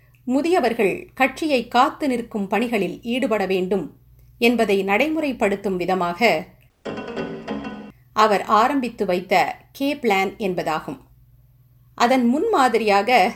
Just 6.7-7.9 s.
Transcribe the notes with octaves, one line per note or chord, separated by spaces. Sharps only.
G#2 D#3 G#3 C#4
B3
A#3
D#2 C#3 F3 B3
C#2 C#3 G#3 A#3
B3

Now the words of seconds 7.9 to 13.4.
அவர் ஆரம்பித்து வைத்த கே பிளான் என்பதாகும். அதன் முன்மாதிரியாக